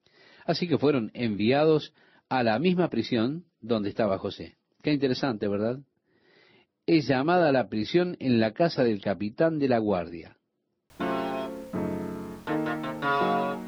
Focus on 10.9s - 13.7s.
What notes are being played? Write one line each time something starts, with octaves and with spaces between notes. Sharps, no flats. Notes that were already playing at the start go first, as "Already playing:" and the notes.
C3 F#3 A3 C#4 F4
F#2 C#3 F3 A3 D#4
A#2 D#3 A#3 D#4 A4
A#2
C3
C#3
F#3 A#3 D#4 F#4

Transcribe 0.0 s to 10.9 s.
Así que fueron enviados a la misma prisión donde estaba José. Qué interesante, ¿verdad? Es llamada la prisión en la casa del capitán de la guardia.